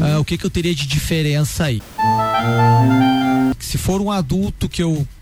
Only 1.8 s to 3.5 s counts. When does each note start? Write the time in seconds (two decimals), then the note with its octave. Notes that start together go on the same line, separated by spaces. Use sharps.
1.98 A2 A5
2.18 E5
2.34 G5
2.38 A#2 F5
2.59 A5
2.79 C3
2.90 F5
3.00 G5
3.20 C3 F5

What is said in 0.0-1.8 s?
Ah, o que, que eu teria de diferença aí?